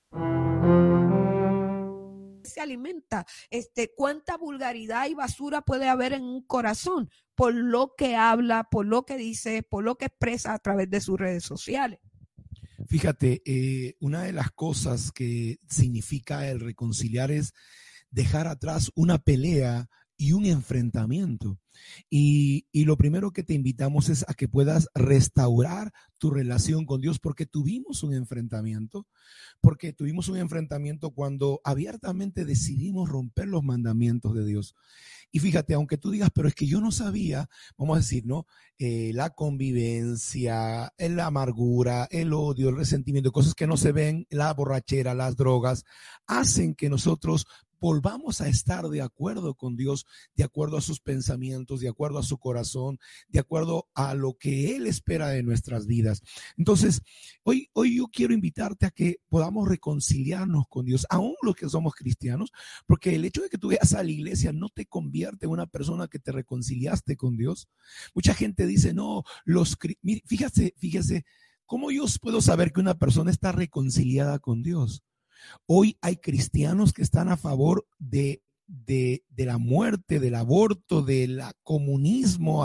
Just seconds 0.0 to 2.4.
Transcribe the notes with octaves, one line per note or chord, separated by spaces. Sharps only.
F2 C3 E3
F3
G3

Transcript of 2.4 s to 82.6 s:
se alimenta, este, cuánta vulgaridad y basura puede haber en un corazón por lo que habla, por lo que dice, por lo que expresa a través de sus redes sociales. Fíjate, eh, una de las cosas que significa el reconciliar es dejar atrás una pelea y un enfrentamiento. Y, y, lo primero que te invitamos es a que puedas restaurar tu relación con Dios porque tuvimos un enfrentamiento, porque tuvimos un enfrentamiento cuando abiertamente decidimos romper los mandamientos de Dios. Y fíjate, aunque tú digas, pero es que yo no sabía, vamos a decir, ¿no? Eh, la convivencia, la amargura, el odio, el resentimiento, cosas que no se ven, la borrachera, las drogas, hacen que nosotros volvamos a estar de acuerdo con Dios, de acuerdo a sus pensamientos, de acuerdo a su corazón, de acuerdo a lo que Él espera de nuestras vidas. Entonces, hoy, hoy yo quiero invitarte a que podamos reconciliarnos con Dios, aún los que somos cristianos, porque el hecho de que tú veas a la iglesia no te convierte en una persona que te reconciliaste con Dios. Mucha gente dice, no, los, fíjate, fíjese, ¿cómo yo puedo saber que una persona está reconciliada con Dios? Hoy hay cristianos que están a favor de, de, la muerte, del aborto, del comunismo,